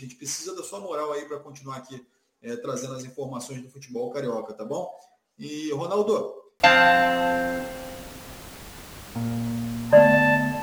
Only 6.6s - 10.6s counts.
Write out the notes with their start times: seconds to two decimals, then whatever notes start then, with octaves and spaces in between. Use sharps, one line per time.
6.63 F2 C4 F5 A5
9.16 A#2
9.93 D3 A3 B3 D5 A5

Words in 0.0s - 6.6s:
A gente precisa da sua moral aí para continuar aqui é, trazendo as informações do futebol carioca, tá bom? E, Ronaldo,